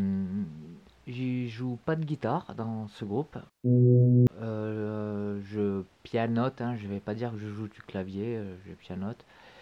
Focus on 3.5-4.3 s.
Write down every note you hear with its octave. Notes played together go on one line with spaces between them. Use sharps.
B2
B2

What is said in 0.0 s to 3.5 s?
J'y joue pas de guitare dans ce groupe.